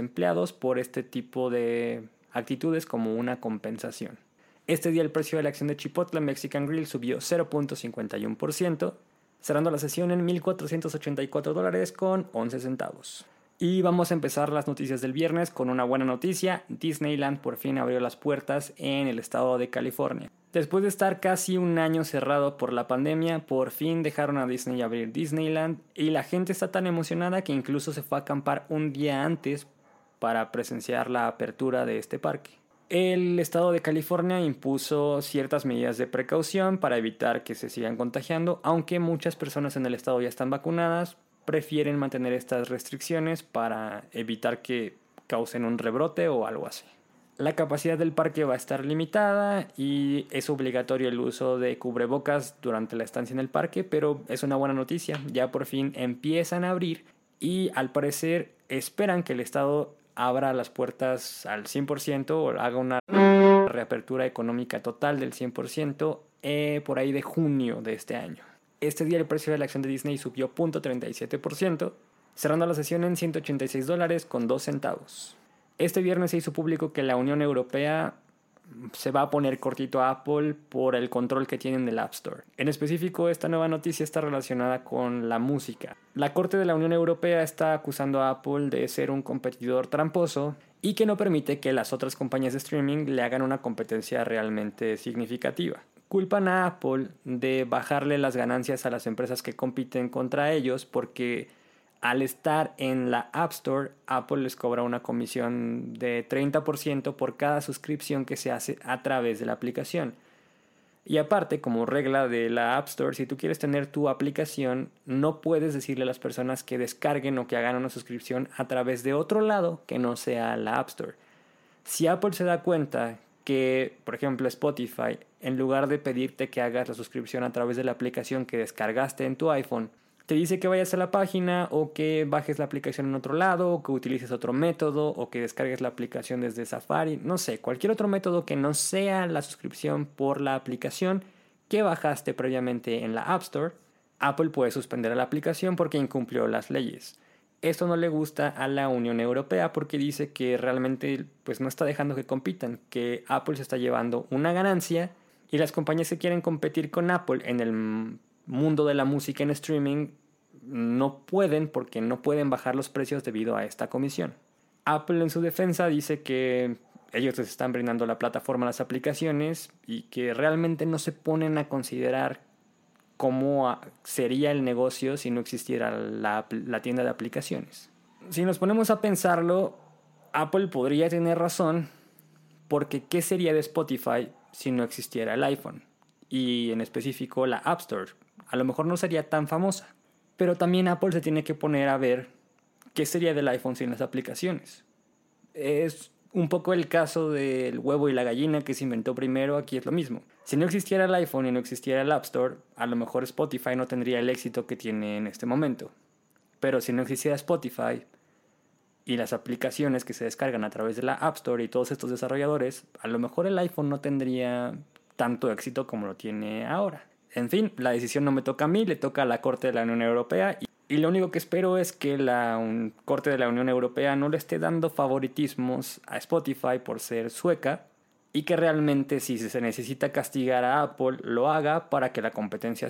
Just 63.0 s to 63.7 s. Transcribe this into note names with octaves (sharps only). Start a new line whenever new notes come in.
G3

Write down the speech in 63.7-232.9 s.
reapertura económica total del 100% eh, por ahí de junio de este año. Este día el precio de la acción de Disney subió 0.37%, cerrando la sesión en 186 dólares con 2 centavos. Este viernes se hizo público que la Unión Europea se va a poner cortito a Apple por el control que tienen del App Store. En específico, esta nueva noticia está relacionada con la música. La Corte de la Unión Europea está acusando a Apple de ser un competidor tramposo y que no permite que las otras compañías de streaming le hagan una competencia realmente significativa. Culpan a Apple de bajarle las ganancias a las empresas que compiten contra ellos porque al estar en la App Store, Apple les cobra una comisión de 30% por cada suscripción que se hace a través de la aplicación. Y aparte, como regla de la App Store, si tú quieres tener tu aplicación, no puedes decirle a las personas que descarguen o que hagan una suscripción a través de otro lado que no sea la App Store. Si Apple se da cuenta que, por ejemplo, Spotify, en lugar de pedirte que hagas la suscripción a través de la aplicación que descargaste en tu iPhone, te dice que vayas a la página o que bajes la aplicación en otro lado o que utilices otro método o que descargues la aplicación desde Safari, no sé, cualquier otro método que no sea la suscripción por la aplicación que bajaste previamente en la App Store, Apple puede suspender la aplicación porque incumplió las leyes. Esto no le gusta a la Unión Europea porque dice que realmente pues no está dejando que compitan, que Apple se está llevando una ganancia y las compañías que quieren competir con Apple en el mundo de la música en streaming no pueden porque no pueden bajar los precios debido a esta comisión. Apple en su defensa dice que ellos les están brindando la plataforma a las aplicaciones y que realmente no se ponen a considerar cómo sería el negocio si no existiera la, la tienda de aplicaciones. Si nos ponemos a pensarlo, Apple podría tener razón porque ¿qué sería de Spotify si no existiera el iPhone? Y en específico la App Store, a lo mejor no sería tan famosa. Pero también Apple se tiene que poner a ver qué sería del iPhone sin las aplicaciones. Es un poco el caso del huevo y la gallina que se inventó primero, aquí es lo mismo. Si no existiera el iPhone y no existiera el App Store, a lo mejor Spotify no tendría el éxito que tiene en este momento. Pero si no existiera Spotify y las aplicaciones que se descargan a través de la App Store y todos estos desarrolladores, a lo mejor el iPhone no tendría tanto éxito como lo tiene ahora. En fin, la decisión no me toca a mí, le toca a la Corte de la Unión Europea y, lo único que espero es que la Corte de la Unión Europea no le esté dando favoritismos a Spotify por ser sueca y que realmente si se necesita castigar a Apple lo haga para que la competencia